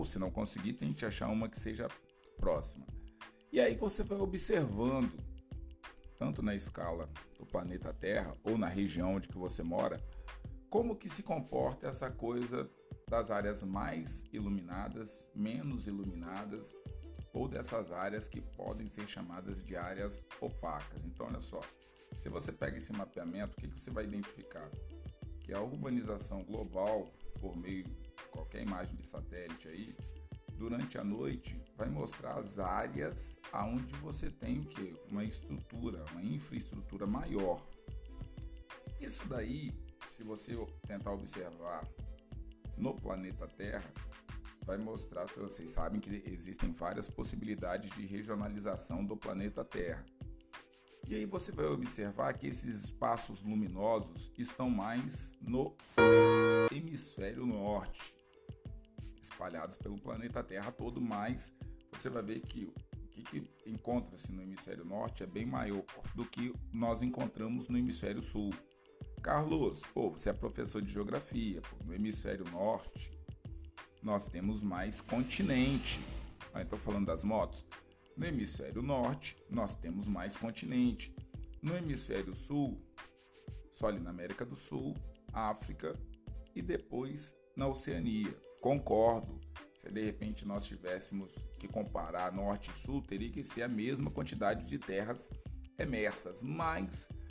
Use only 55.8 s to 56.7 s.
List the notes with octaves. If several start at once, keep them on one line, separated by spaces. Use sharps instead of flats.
A2 A#4